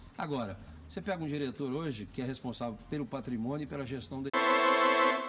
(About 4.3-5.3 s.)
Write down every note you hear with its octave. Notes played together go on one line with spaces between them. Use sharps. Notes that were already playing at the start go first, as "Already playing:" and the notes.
B3 C4 E4 A4 C5 C#5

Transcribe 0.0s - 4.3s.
Agora, você pega um diretor hoje que é responsável pelo patrimônio e pela gestão da